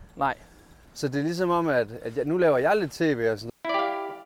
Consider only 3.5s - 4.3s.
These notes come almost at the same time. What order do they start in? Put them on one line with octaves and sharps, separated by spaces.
E4 D5 G4 F5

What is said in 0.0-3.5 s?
nej. Så det er ligesom om, at, at jeg, nu laver jeg lidt tv og sådan